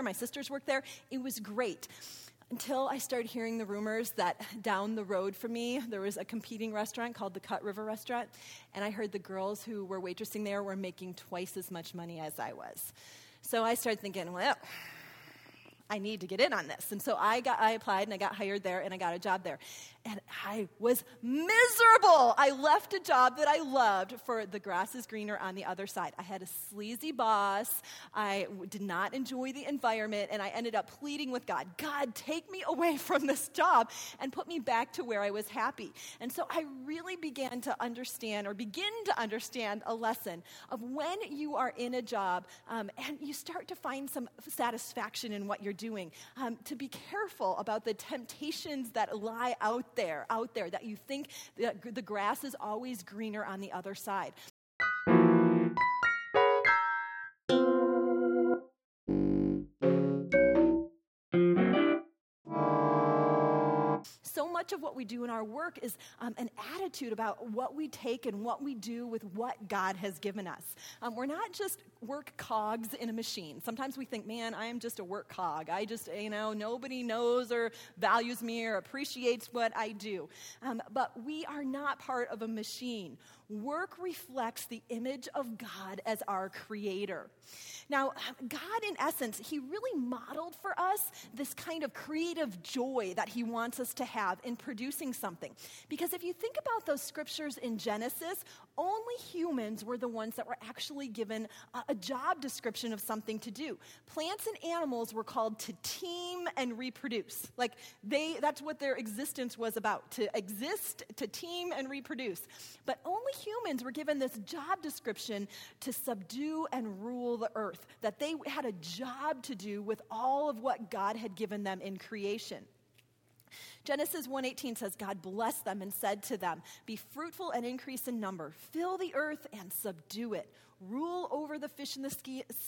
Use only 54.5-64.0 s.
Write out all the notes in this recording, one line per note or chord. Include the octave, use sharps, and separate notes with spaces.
D#6 F#6 B6
E3 F3 A#3 E4 F#4
B5 B6
F6 A#6 C#7
G#4 A#4 C#5 F#5 B5
A#5 E6 G6 G#6 B6 C7
B3 C4 F4
G1
C#3 F3 F#4 C5
B1 C#5 G6 C#7
E4 D5
F3
F#2 F#3 A#3 C4
D4 E4 G4 D5
D3 D#3 G#3 A#3 E4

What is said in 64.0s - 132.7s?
So much of what we do in our work is um, an attitude about what we take and what we do with what God has given us. Um, we're not just work cogs in a machine. Sometimes we think, man, I am just a work cog. I just, you know, nobody knows or values me or appreciates what I do. Um, but we are not part of a machine. Work reflects the image of God as our creator. Now, God, in essence, He really modeled for us this kind of creative joy that He wants us to have in producing something. Because if you think about those scriptures in Genesis, only humans were the ones that were actually given a, a job description of something to do. Plants and animals were called to teem and reproduce. Like they that's what their existence was about, to exist, to teem and reproduce. But only humans were given this job description to subdue and rule the earth, that they had a job to do with all of what God had given them in creation. Genesis 1:18 says God blessed them and said to them, "Be fruitful and increase in number, fill the earth and subdue it. Rule over the fish in the, ski,